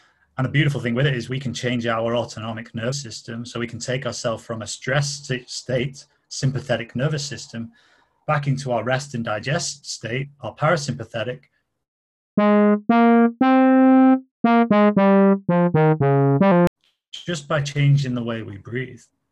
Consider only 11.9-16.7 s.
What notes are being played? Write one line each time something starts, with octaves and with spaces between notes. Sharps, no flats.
G#3
A#3
C4
A#3
G#3
G3
F3
D#3
C#3
G3
F3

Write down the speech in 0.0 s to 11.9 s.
And the beautiful thing with it is we can change our autonomic nervous system. So we can take ourselves from a stress state sympathetic nervous system back into our rest and digest state our parasympathetic